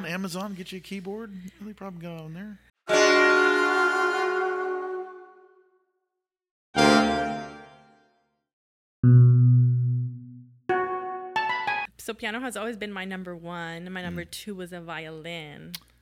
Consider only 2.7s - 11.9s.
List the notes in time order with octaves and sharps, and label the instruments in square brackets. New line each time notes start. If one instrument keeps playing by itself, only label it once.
[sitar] G#3 D4 [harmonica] F4 F6 [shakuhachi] F#4
[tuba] D2 [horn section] C3 A#3 F5 [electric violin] G5
[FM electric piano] B2
[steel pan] F#4
A5
B5
G#5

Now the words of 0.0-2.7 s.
on Amazon, get you a keyboard. They probably got on there.